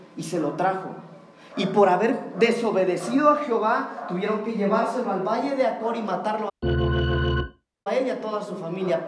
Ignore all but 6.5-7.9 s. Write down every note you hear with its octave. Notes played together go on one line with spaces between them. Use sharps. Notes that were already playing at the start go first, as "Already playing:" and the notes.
D2 C3 A3 F4 C5 F#6